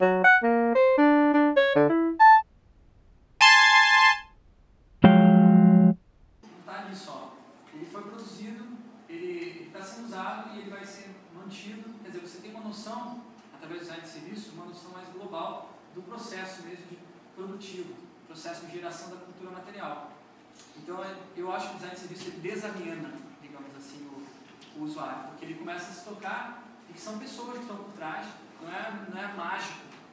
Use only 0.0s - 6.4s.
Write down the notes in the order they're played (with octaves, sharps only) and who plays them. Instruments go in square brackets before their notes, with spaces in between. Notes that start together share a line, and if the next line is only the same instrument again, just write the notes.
[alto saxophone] F#3
F#5
A#3
C5
D4
D4
C#5
D3
E4
A5
[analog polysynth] G#5 A5 C6
[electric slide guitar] F3 F#3 G#3 C#5 F5 G5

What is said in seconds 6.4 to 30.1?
está ali só. Ele foi produzido ele está sendo usado e ele vai ser mantido. Quer dizer, você tem uma noção, através do design de serviço, uma noção mais global do processo mesmo produtivo, processo de geração da cultura material. Então, é, eu acho que o design de serviço ele desaliena, digamos assim, o, o usuário, porque ele começa a se tocar e que são pessoas que estão por trás, não é, não é mágico